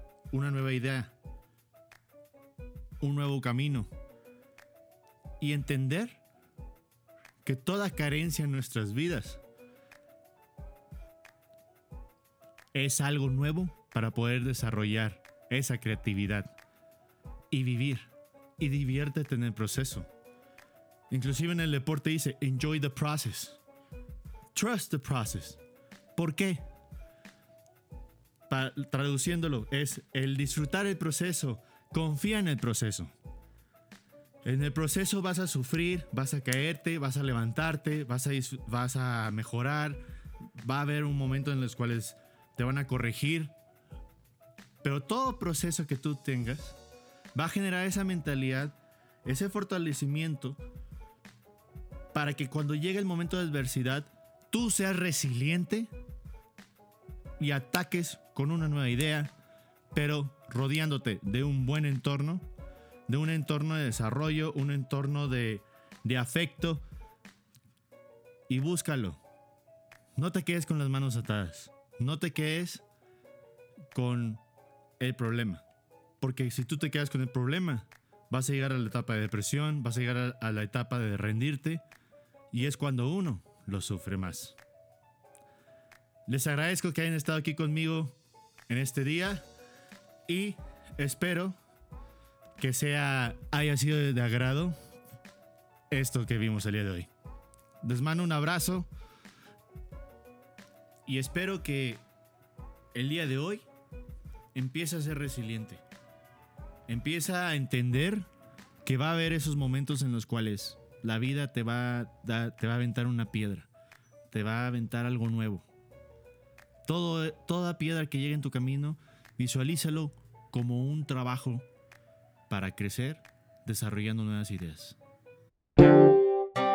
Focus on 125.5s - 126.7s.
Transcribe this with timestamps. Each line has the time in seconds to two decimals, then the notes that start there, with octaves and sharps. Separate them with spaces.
125.79 D3 F3 G3 C4 D#4 G4
126.56 G3 C4 D#4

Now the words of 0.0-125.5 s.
Una nueva idea, un nuevo camino, y entender que toda carencia en nuestras vidas es algo nuevo para poder desarrollar esa creatividad y vivir y diviértete en el proceso. Inclusive en el deporte dice, enjoy the process. Trust the process. ¿Por qué? traduciéndolo, es el disfrutar el proceso, confía en el proceso. En el proceso vas a sufrir, vas a caerte, vas a levantarte, vas a, vas a mejorar, va a haber un momento en los cuales te van a corregir, pero todo proceso que tú tengas va a generar esa mentalidad, ese fortalecimiento, para que cuando llegue el momento de adversidad, tú seas resiliente y ataques con una nueva idea, pero rodeándote de un buen entorno de un entorno de desarrollo, un entorno de, afecto y búscalo. No te quedes con las manos atadas. No te quedes con el problema. Porque si tú te quedas con el problema, vas a llegar a la etapa de depresión, vas a llegar a, a la etapa de rendirte y es cuando uno lo sufre más. Les agradezco que hayan estado aquí conmigo en este día y espero que sea haya sido de agrado esto que vimos el día de hoy. Les mando un abrazo y espero que el día de hoy empiece a ser resiliente. Empieza a entender que va a haber esos momentos en los cuales la vida te va, te va a aventar una piedra, te va a aventar algo nuevo todo, toda piedra que llegue en tu camino, visualízalo como un trabajo para crecer desarrollando nuevas ideas.